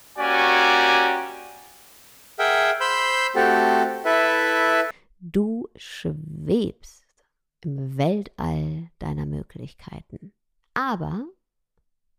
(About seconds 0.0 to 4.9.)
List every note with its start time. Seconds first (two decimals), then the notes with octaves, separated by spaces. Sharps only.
0.18 A#3 C#4 F#4 G4 D5 G#5
2.39 G#4 A#4 E5 F#5 G5
2.81 C5 B5 C6 E6 G6
3.36 A3 C4 F#4 G4 A4
4.05 E4 A4 B4 E5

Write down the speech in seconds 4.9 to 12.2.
Du schwebst im Weltall deiner Möglichkeiten. Aber